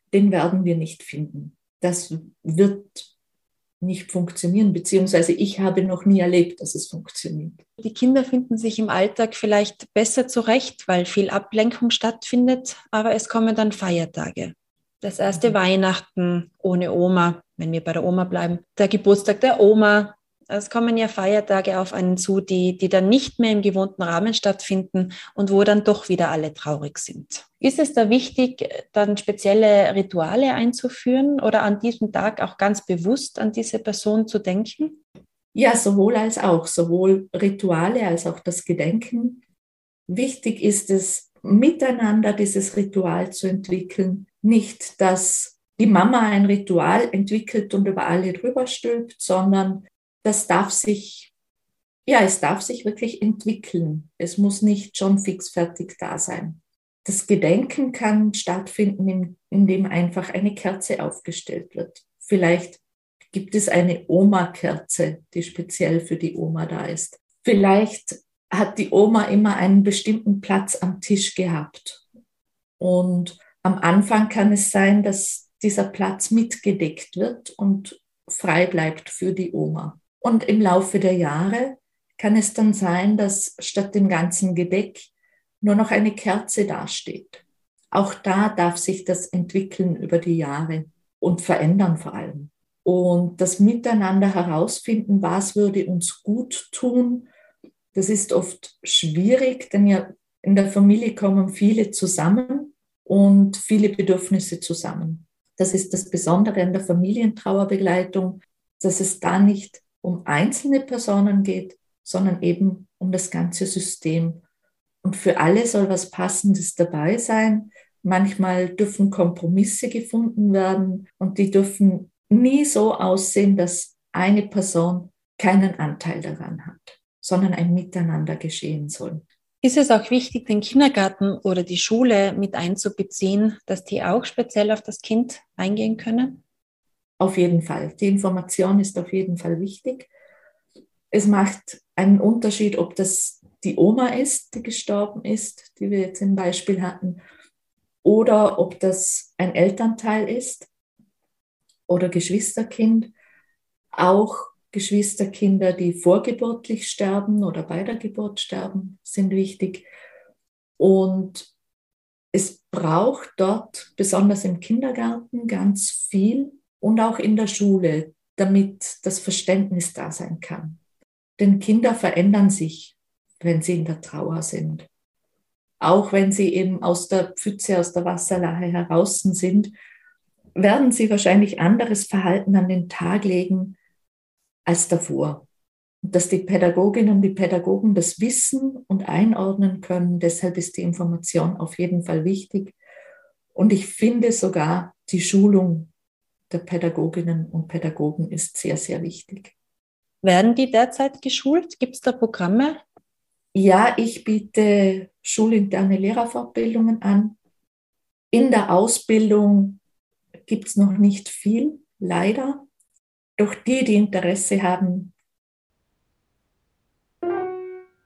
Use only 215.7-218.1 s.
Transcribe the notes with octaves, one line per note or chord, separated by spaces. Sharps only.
F4
G4
F#4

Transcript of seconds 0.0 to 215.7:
den werden wir nicht finden. Das wird nicht funktionieren, beziehungsweise ich habe noch nie erlebt, dass es funktioniert. Die Kinder finden sich im Alltag vielleicht besser zurecht, weil viel Ablenkung stattfindet, aber es kommen dann Feiertage. Das erste mhm. Weihnachten ohne Oma, wenn wir bei der Oma bleiben, der Geburtstag der Oma, es kommen ja Feiertage auf einen zu, die, die dann nicht mehr im gewohnten Rahmen stattfinden und wo dann doch wieder alle traurig sind. Ist es da wichtig, dann spezielle Rituale einzuführen oder an diesem Tag auch ganz bewusst an diese Person zu denken? Ja, sowohl als auch, sowohl Rituale als auch das Gedenken. Wichtig ist es, miteinander dieses Ritual zu entwickeln. Nicht, dass die Mama ein Ritual entwickelt und über alle drüber stülpt, sondern das darf sich, ja, es darf sich wirklich entwickeln. Es muss nicht schon fix fertig da sein. Das Gedenken kann stattfinden, indem einfach eine Kerze aufgestellt wird. Vielleicht gibt es eine Oma-Kerze, die speziell für die Oma da ist. Vielleicht hat die Oma immer einen bestimmten Platz am Tisch gehabt. Und am Anfang kann es sein, dass dieser Platz mitgedeckt wird und frei bleibt für die Oma. Und im Laufe der Jahre kann es dann sein, dass statt dem ganzen Gedeck nur noch eine Kerze dasteht. Auch da darf sich das entwickeln über die Jahre und verändern vor allem. Und das Miteinander herausfinden, was würde uns gut tun, das ist oft schwierig, denn ja in der Familie kommen viele zusammen und viele Bedürfnisse zusammen. Das ist das Besondere an der Familientrauerbegleitung, dass es da nicht um einzelne Personen geht, sondern eben um das ganze System. Und für alle soll was Passendes dabei sein. Manchmal dürfen Kompromisse gefunden werden und die dürfen nie so aussehen, dass eine Person keinen Anteil daran hat, sondern ein Miteinander geschehen soll. Ist es auch wichtig, den Kindergarten oder die Schule mit einzubeziehen, dass die auch speziell auf das Kind eingehen können? Auf jeden Fall. Die Information ist auf jeden Fall wichtig. Es macht einen Unterschied, ob das die Oma ist, die gestorben ist, die wir jetzt im Beispiel hatten, oder ob das ein Elternteil ist oder Geschwisterkind. Auch Geschwisterkinder, die vorgeburtlich sterben oder bei der Geburt sterben, sind wichtig. Und es braucht dort, besonders im Kindergarten, ganz viel und auch in der Schule, damit das Verständnis da sein kann. Denn Kinder verändern sich, wenn sie in der Trauer sind. Auch wenn sie eben aus der Pfütze, aus der Wasserlache heraus sind, werden sie wahrscheinlich anderes Verhalten an den Tag legen als davor. Und dass die Pädagoginnen und die Pädagogen das wissen und einordnen können, deshalb ist die Information auf jeden Fall wichtig. Und ich finde sogar die Schulung der Pädagoginnen und Pädagogen ist sehr, sehr wichtig. Werden die derzeit geschult? Gibt es da Programme? Ja, ich biete schulinterne Lehrerfortbildungen an. In der Ausbildung gibt es noch nicht viel, leider. Doch die, die Interesse haben,